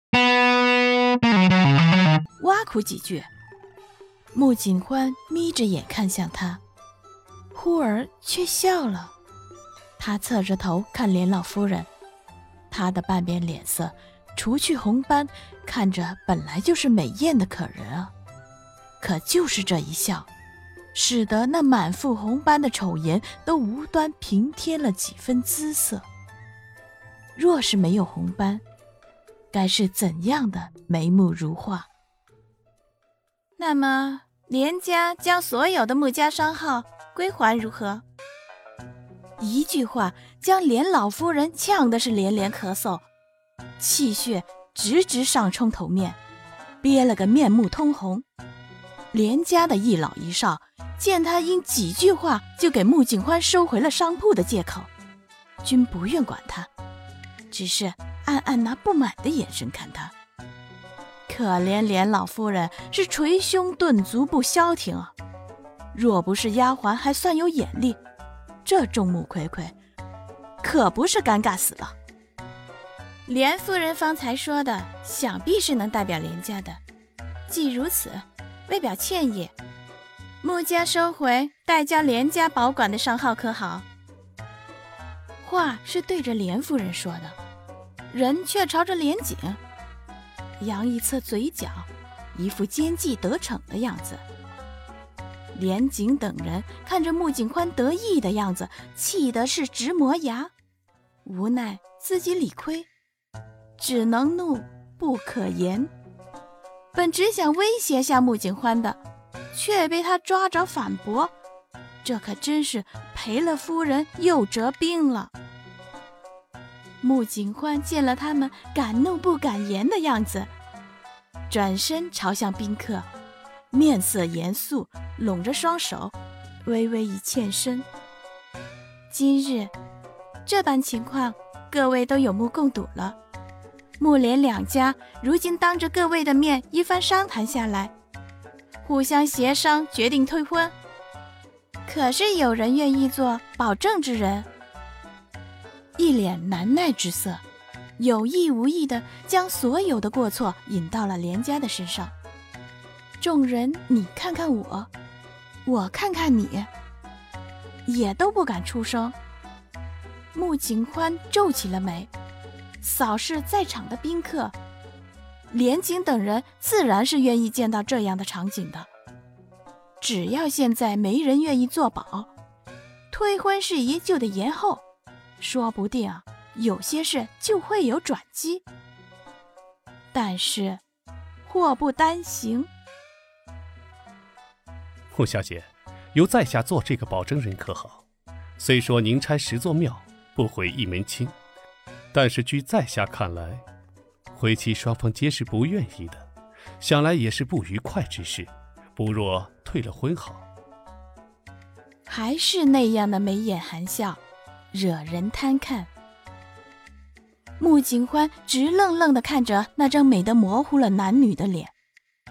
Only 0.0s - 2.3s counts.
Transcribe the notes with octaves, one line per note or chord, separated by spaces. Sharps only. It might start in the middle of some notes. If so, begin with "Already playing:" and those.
B3
A#3
G#3
F#3
F#3
C#3
E3
F#3
D#3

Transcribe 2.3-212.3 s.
挖苦几句，穆景欢眯着眼看向他，忽而却笑了。他侧着头看连老夫人，他的半边脸色除去红斑，看着本来就是美艳的可人啊。可就是这一笑，使得那满腹红斑的丑颜都无端平添了几分姿色。若是没有红斑，该是怎样的眉目如画？那么，连家将所有的穆家商号归还如何？一句话将连老夫人呛的是连连咳嗽，气血直直上冲头面，憋了个面目通红。连家的一老一少见他因几句话就给穆景欢收回了商铺的借口，均不愿管他，只是暗暗拿不满的眼神看他。可怜连老夫人是捶胸顿足不消停啊！若不是丫鬟还算有眼力，这众目睽睽可不是尴尬死了。连夫人方才说的，想必是能代表连家的。既如此，为表歉意，穆家收回代交连家保管的商号，可好？话是对着连夫人说的，人却朝着连景。扬一侧嘴角，一副奸计得逞的样子。连景等人看着穆景宽得意的样子，气得是直磨牙，无奈自己理亏，只能怒不可言。本只想威胁下穆景欢的，却被他抓着反驳，这可真是赔了夫人又折兵了。穆景欢见了他们敢怒不敢言的样子，转身朝向宾客，面色严肃，拢着双手，微微一欠身。今日这般情况，各位都有目共睹了。穆连两家如今当着各位的面一番商谈下来，互相协商决定退婚。可是有人愿意做保证之人？一脸难耐之色，有意无意的将所有的过错引到了连家的身上。众人，你看看我，我看看你，也都不敢出声。穆景欢皱起了眉，扫视在场的宾客，连景等人自然是愿意见到这样的场景的。只要现在没人愿意做保，退婚事宜就得延后。说不定啊，有些事就会有转机。但是，祸不单行。穆小姐，由在下做这个保证人可好？虽说宁拆十座庙，不毁一门亲，但是据在下看来，回妻双方皆是不愿意的，想来也是不愉快之事，不若退了婚好。还是那样的眉眼含笑，惹人贪看。穆景欢直愣愣地看着那张美得模糊了男女的脸，